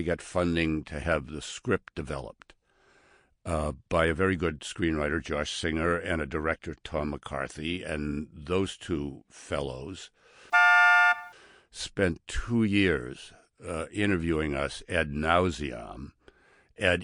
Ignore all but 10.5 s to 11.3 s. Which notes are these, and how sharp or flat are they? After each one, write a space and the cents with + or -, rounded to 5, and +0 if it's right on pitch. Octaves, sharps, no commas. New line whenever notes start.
F5 +35 A5 +15 D6 +10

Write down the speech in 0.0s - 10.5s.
got funding to have the script developed uh, by a very good screenwriter, Josh Singer, and a director, Tom McCarthy. And those two fellows